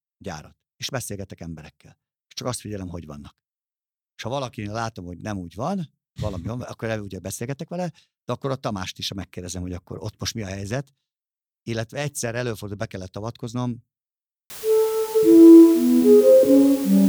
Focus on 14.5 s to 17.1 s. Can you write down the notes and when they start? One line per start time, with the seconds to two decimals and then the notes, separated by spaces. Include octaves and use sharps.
14.64 A4
15.24 E4
15.75 B3
16.03 G#4
16.23 C5
16.46 C#4
16.85 G3